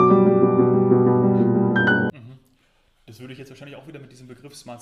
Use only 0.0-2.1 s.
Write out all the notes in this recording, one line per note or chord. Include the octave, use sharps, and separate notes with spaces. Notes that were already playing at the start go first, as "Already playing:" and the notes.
Already playing: B2 F#3 D6
G3
G3
B2
B2
G3
B2
B2
G3
A#2
G3
G3
G6
A#2 F#6